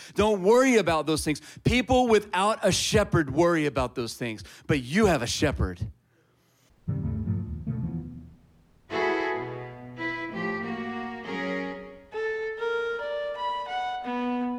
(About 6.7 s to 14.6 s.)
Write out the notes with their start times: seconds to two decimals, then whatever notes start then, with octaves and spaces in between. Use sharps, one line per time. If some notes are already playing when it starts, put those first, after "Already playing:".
6.88 F#2 C3 D#3 G3
7.02 D2 G2 C#3 A3
7.25 G2 A#2 F3 A3
7.48 D#2
7.67 B2 D3 A3
7.83 D#2 E3 F3 B3
8.91 E4 F#4 G#4 A4 B4
9.35 B2
9.96 E4 B4
10.32 A2 F3 G4
10.61 A#3 F#4
11.25 F#3 C#4 G#4 A#4
12.13 A4
12.59 A#4
13.01 D5
13.37 B5
13.68 F#5
14.04 B3